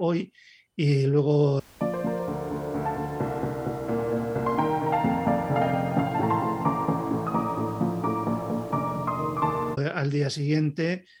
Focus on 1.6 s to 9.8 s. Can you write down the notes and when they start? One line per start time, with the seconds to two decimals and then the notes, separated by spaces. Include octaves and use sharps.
1.81 F3 D5
1.94 C5
2.04 F3 A#4
2.20 C5
2.27 D2
2.50 D2
2.74 D2
2.85 F5 A5
2.96 D2
3.20 C2
3.43 C2
3.66 C2
3.88 A#2
4.12 A#2
4.35 C2
4.46 C6
4.57 D#3 G5 A#5
4.81 D#3
4.86 A#5
4.92 F5 A5
5.04 F2
5.27 F2 D5 F5
5.50 F1
5.56 F5
5.61 D#5 G5
5.73 F1
5.97 A1 F5
6.07 G5
6.14 A5
6.19 A2 A#5
6.30 A5 C6
6.42 A2
6.65 A1 A#5 D6
6.88 A1
7.11 A2
7.27 D#6
7.34 A#1 A#5 D6
7.57 A2
7.81 F3
8.03 A2 A#5 D6
8.27 A#1
8.50 A#1
8.72 F1 A#5 D6
8.96 F1
9.07 C6 D#6
9.18 D#3
9.37 D6
9.42 D#2 A5 C6